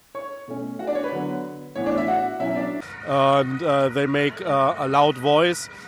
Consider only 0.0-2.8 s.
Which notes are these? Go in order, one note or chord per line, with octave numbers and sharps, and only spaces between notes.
C#5 C#6
B2 A3 C#4
F#4 F#5
D4 D5
C#5
B4
D3 F#3 B3
A2 E3 B3 C#5
D4 D5
E4 E5
F#4 F#5
B2 F#3 C#4 E4 E5
E5
D4 D5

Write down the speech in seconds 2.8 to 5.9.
and uh, they make uh, a loud voice,